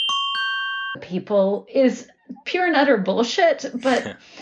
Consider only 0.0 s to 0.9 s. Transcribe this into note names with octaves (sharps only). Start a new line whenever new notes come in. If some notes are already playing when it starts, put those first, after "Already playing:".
Already playing: F7 G7
C#6
G6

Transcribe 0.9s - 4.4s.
people is pure and utter bullshit. But